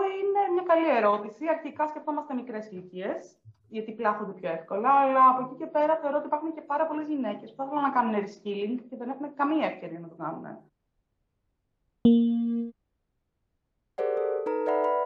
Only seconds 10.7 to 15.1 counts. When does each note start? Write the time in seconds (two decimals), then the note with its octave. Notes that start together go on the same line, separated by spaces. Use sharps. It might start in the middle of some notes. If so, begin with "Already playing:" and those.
12.05 A#3
13.98 G4 G#4 A#4 C5 D5 F#5
14.17 A4
14.46 D#4 A4 B4 A#5
14.66 B4 D5 E5 F#5 B5
14.84 B4 B5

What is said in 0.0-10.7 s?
είναι μια καλή ερώτηση. Αρχικά σκεφτόμαστε μικρές ηλικίες, γιατί πλάθονται πιο εύκολα, αλλά από εκεί και πέρα θεωρώ ότι υπάρχουν και πάρα πολλές γυναίκες που θα θέλουν να κάνουν reskilling και δεν έχουν καμία ευκαιρία να το κάνουν.